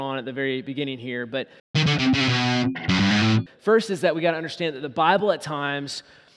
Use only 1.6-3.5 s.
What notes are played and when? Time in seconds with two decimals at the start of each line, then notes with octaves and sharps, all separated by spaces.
1.76 D#3
1.87 D3
1.99 C3
2.14 C#3
2.21 C3
2.28 B2
2.89 F#2
3.00 G2
3.11 G#2
3.22 A2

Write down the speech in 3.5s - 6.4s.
first is that we got to understand that the Bible at times